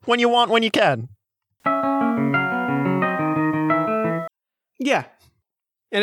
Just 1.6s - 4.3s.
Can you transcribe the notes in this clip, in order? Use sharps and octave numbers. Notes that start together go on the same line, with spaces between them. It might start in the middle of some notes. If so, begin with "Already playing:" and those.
C#4 E5
C#4
A#3
C#3
F#3 F5
B3
C#3
F#3
C4 D#5
D#3
D#3
D#3
E3 E5
A3
E3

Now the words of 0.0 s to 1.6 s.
when you want, when you can.